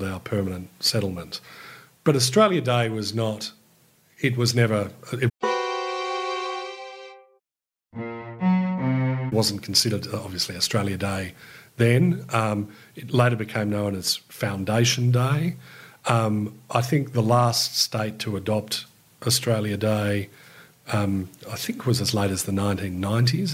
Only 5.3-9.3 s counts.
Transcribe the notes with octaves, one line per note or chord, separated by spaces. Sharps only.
F#4 G4 B4 C5 G5
A#2
F#3
C3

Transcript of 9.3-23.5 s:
wasn't considered obviously Australia Day then. Um, it later became known as Foundation Day. Um, I think the last state to adopt Australia Day, um, I think, was as late as the 1990s.